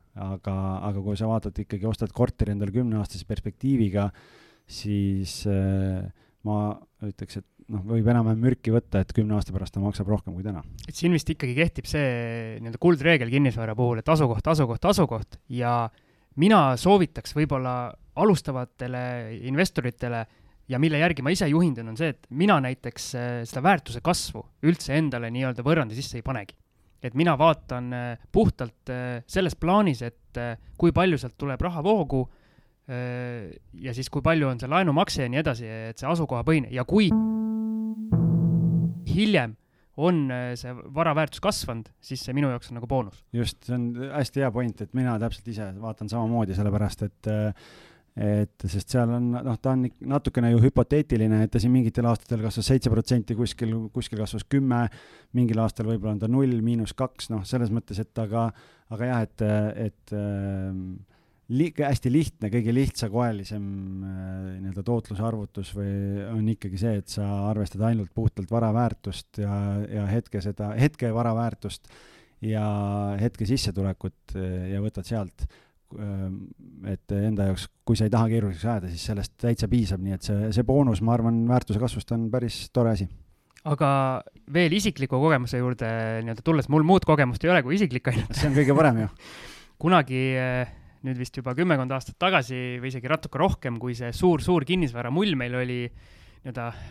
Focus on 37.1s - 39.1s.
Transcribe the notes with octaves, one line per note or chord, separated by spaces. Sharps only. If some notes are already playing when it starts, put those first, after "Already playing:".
A3
A#2 E3 F3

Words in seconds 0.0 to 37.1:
aga, aga kui sa vaatad ikkagi, ostad korteri endale kümneaastase perspektiiviga, siis ma ütleks, et noh, võib enam-vähem mürki võtta, et kümne aasta pärast ta maksab rohkem kui täna. et siin vist ikkagi kehtib see nii-öelda kuldreegel kinnisvara puhul, et asukoht, asukoht, asukoht ja mina soovitaks võib-olla alustavatele investoritele ja mille järgi ma ise juhindun, on see, et mina näiteks äh, seda väärtuse kasvu üldse endale nii-öelda võrrandi sisse ei panegi. et mina vaatan äh, puhtalt äh, selles plaanis, et kui palju sealt tuleb rahavoogu ja siis, kui palju on see laenumakse ja nii edasi, et see asukohapõhine ja kui